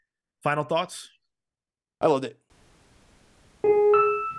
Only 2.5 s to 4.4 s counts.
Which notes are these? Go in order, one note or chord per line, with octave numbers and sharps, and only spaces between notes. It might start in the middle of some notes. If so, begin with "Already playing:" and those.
G#4
E6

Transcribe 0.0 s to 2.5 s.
Final thoughts? I loved it.